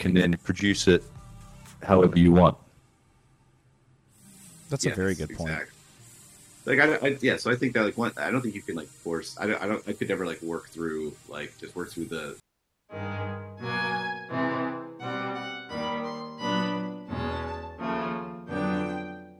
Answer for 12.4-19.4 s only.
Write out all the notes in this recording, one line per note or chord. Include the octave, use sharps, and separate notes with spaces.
G2 D#3 G#3
B2 F#3 A#3 G#5
C3 E3 G#3 C4
B2 G3 C4 F#5
F#5
D#2 D#3 G3 B5
C6
A#2 F#3 B3 D4 B5
E2 B2 G#3 C#4 A5
D#2 C#3 F3 A3
F2 D3 F#3 B3 D4 G5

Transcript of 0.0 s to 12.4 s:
can then produce it however you want. That's a very that's good point. exact. Like I, I, yeah, so I think that like one, I don't think you can like force. I don't, I don't, I could never like work through like just work through the